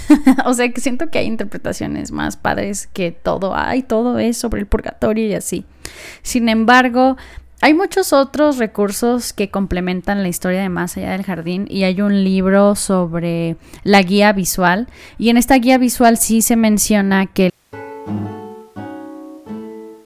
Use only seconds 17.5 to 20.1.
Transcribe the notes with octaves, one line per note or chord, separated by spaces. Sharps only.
C#4 A4 B4
G#2 F#3 A3 C4 E4 F4
F#4 A4
C#4 D#4 F#4
A3 E4 A4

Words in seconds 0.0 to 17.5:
o sea que siento que hay interpretaciones más padres que todo. Hay todo es sobre el purgatorio y así. Sin embargo, hay muchos otros recursos que complementan la historia de Más allá del jardín y hay un libro sobre la guía visual y en esta guía visual sí se menciona que